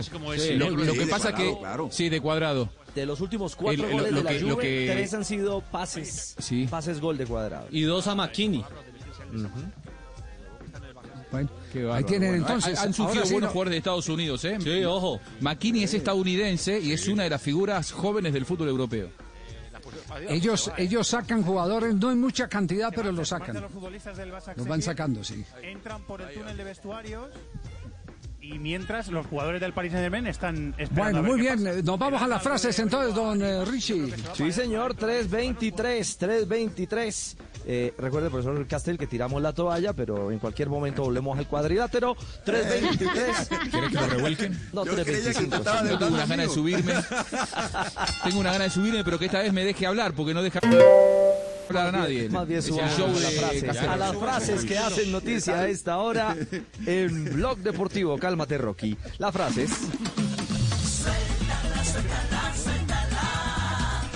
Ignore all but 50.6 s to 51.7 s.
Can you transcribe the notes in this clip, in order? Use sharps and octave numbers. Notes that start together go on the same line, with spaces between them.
A#3
F3
G3